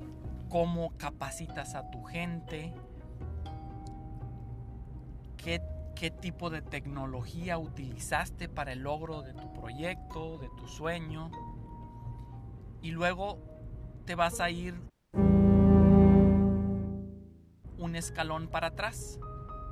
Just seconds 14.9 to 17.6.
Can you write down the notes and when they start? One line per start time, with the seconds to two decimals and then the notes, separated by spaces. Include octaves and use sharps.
15.15 A1 E2 G3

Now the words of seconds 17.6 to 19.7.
un escalón para atrás.